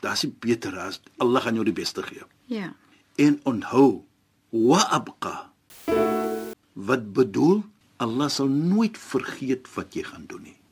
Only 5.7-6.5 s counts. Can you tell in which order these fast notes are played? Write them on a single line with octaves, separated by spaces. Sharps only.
E4 A3 F#4